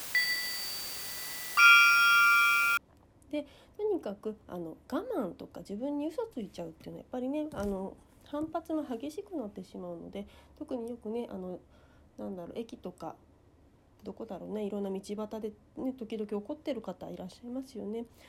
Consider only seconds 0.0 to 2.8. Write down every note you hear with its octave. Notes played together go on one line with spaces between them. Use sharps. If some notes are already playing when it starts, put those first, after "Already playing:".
B6
D6 F6 D7 D#7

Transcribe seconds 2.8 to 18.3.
でとにかくあの我慢とか自分に嘘ついちゃうっていうのはやっぱりねあの反発も激しくなってしまうので特によくねあのなんだろう駅とかどこだろうねいろんな道端で、ね、時々怒ってる方いらっしゃいますよね。